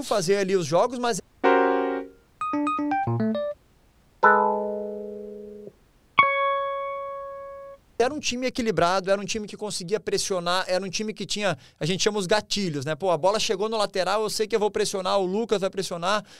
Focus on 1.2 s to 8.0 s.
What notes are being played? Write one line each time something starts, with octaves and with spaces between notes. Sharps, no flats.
C#4 F#4 G4 A#4 C5
D#6
D4
D#6
D4
G5
A#2
A3
D5
G#3 A4 B4
C#5 C#6